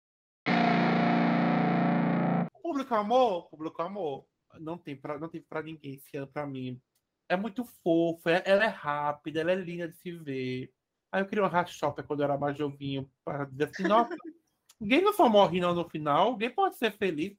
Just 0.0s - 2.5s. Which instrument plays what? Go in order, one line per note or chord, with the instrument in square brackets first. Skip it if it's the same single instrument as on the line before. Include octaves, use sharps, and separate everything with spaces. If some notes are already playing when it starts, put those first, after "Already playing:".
[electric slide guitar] D3 F3 A#3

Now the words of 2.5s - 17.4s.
O público amor. O público amor. Não tem pra, não tem pra ninguém esse ano pra mim. É muito fofo, é- ela é rápida, ela é linda de se ver. Aí eu queria uma Shopper quando eu era mais jovinho para dizer assim, nossa, ninguém não só morre não no final, alguém pode ser feliz.